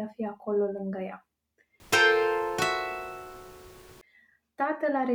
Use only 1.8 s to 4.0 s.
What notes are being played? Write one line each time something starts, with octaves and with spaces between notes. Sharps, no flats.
F4 A4 A#4 C5 G5
F#4 E5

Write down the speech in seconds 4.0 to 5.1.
Tatăl are